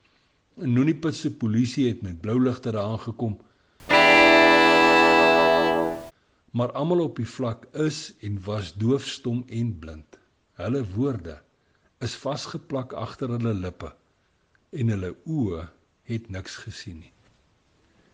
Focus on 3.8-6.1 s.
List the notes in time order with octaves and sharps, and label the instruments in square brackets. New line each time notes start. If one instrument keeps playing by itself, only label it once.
[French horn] E2 [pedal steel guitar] D4 G4 [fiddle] E4